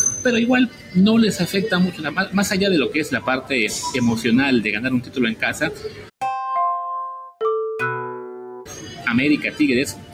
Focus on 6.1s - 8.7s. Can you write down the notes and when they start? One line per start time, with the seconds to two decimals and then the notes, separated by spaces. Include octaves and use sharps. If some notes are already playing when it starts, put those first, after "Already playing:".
6.21 C5 G5
6.56 F5
7.41 A4 D6
7.79 B2 E6 F#6 D#7